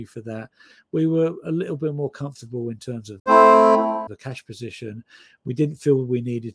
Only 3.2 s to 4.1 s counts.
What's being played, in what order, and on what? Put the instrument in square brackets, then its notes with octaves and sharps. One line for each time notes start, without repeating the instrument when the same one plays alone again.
[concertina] A3 C4 E4 C5